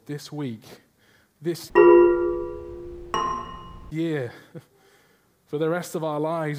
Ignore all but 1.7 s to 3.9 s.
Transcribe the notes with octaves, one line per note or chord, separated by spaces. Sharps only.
F4 G#4 B4 B5
C6